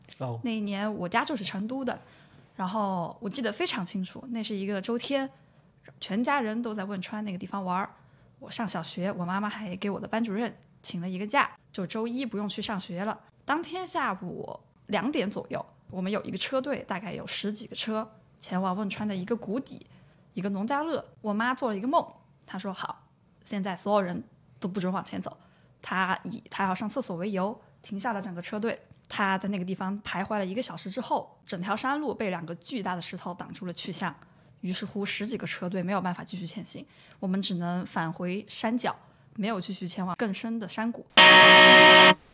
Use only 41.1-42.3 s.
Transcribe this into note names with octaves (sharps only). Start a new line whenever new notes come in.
F#3 D#4